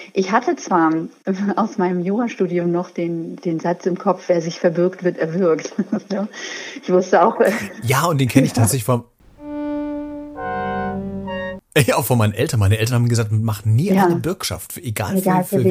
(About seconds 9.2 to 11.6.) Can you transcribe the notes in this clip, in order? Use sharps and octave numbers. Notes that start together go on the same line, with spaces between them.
D4
F#1 G3 A#4 C5 F#5
C#5 A#5